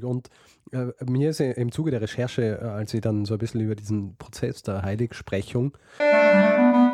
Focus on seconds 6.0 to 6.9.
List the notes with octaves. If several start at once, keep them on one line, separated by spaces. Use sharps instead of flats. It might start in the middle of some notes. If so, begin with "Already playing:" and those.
Already playing: D4
A3
A3
G3
A3
B3
B3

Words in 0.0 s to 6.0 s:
Und äh, mir ist im Zuge der Recherche, äh, als ich dann so ein bisschen über diesen Prozess der Heiligsprechung,